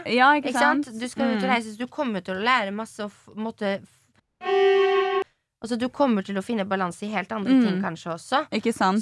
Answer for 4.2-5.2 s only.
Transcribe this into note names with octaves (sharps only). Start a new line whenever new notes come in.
F#4 G4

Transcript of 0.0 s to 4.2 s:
Ja, ikke, Ikke sant? sant? Du skal ut og Mm. reise, så du kommer til å lære masse og måtte